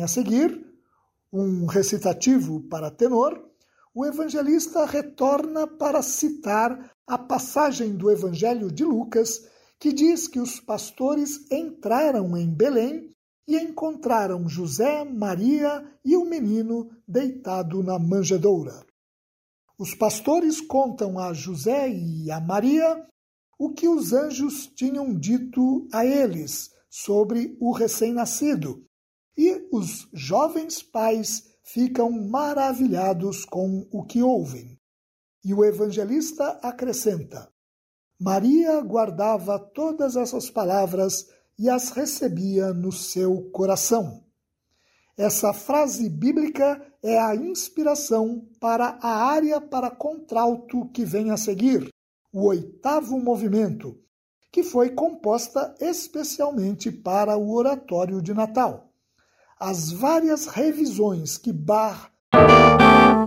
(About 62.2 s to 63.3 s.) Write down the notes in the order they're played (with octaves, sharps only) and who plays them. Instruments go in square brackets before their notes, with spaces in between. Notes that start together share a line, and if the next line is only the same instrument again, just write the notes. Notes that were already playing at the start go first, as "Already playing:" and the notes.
[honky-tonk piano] D#2 A4 D6 [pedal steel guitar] B3 E4 G4 [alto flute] D#5
[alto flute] A#3 [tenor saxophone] D5
[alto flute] A3 [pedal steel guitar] B3 C#4 [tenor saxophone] G4